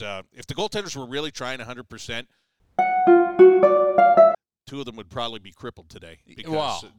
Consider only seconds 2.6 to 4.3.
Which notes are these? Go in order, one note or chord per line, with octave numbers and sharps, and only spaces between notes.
F#5
F4
F#4
D5
F5
E5